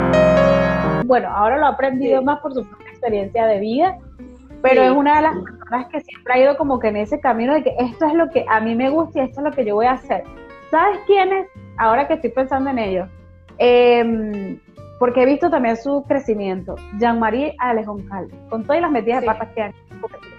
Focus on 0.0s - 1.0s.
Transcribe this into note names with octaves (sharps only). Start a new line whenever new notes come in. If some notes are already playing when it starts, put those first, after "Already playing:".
Already playing: C2 C3 F3
D#5
C#5
D#3 G3